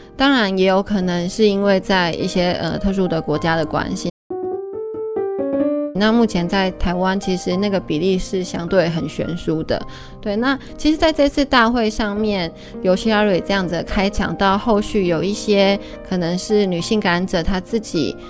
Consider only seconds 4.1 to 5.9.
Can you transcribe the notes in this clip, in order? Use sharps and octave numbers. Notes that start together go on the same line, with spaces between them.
F#4
F#4
G4
A4
A4
G4
C#4
C#4
D4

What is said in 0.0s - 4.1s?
当然也有可能是因为在一些呃特殊的国家的关系。